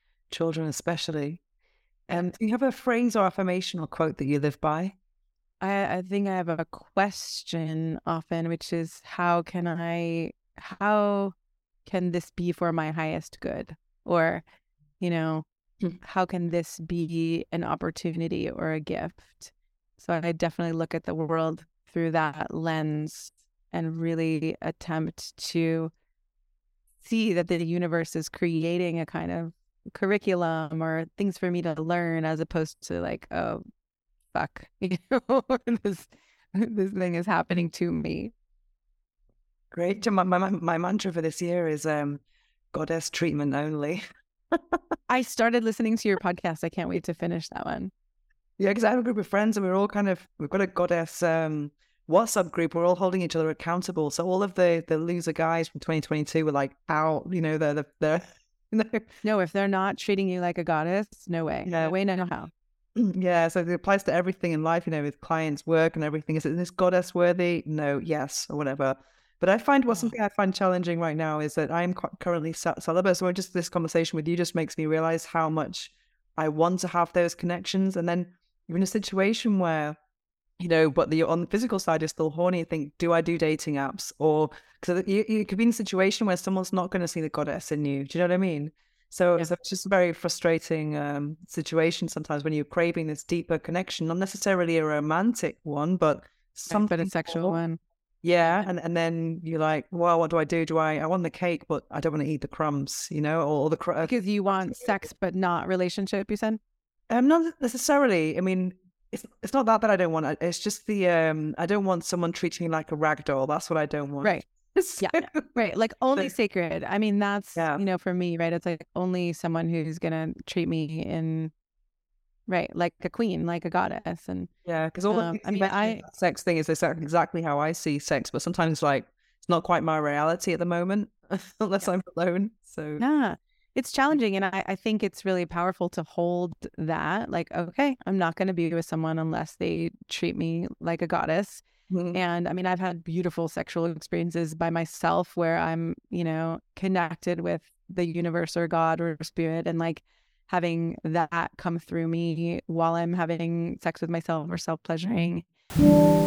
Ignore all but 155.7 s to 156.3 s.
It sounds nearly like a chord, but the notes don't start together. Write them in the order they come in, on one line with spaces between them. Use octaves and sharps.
E3 D4 G3